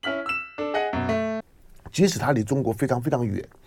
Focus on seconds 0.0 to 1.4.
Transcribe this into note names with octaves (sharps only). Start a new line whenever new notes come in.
C#4 E4 F6 B6 F#7
E6 E7
D4 A4
G#4 D#5 F#5
F#2 B2
A3